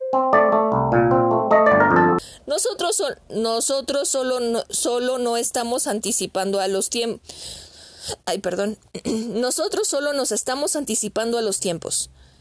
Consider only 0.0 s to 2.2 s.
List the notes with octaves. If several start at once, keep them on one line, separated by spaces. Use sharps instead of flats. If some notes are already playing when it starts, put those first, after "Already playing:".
Already playing: C5
C4
A3 D5
A3
C2
A#2
C4
A3
A3 D#5
D5
G1
A#4
F2
A4